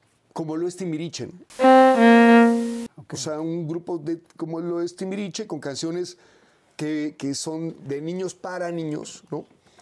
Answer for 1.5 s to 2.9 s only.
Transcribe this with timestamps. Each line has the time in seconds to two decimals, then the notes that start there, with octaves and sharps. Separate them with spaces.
1.61 C4
1.99 A#3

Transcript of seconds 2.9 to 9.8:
Ok. O sea, un grupo de como lo es Timbiriche con canciones que, que son de niños para niños, ¿no?